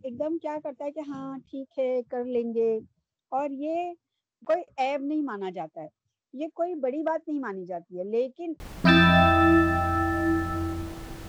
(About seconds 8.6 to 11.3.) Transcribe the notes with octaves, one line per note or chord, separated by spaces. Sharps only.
F2 E4 D#5 G5 E6 A6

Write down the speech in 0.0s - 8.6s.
ایک دم کیا کرتا ہے کہ ہاں ٹھیک ہے، کر لیں گے۔ اور یہ کوئی عیب نہیں مانا جاتا ہے۔ یہ کوئی بڑی بات نہیں مانی جاتی ہے، لیکن